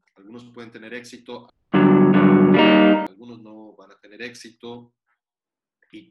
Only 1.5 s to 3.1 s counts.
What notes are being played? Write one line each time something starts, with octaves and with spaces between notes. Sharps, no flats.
G2 D3 F#3
G2 D3 F#3
G3 A#3 D#4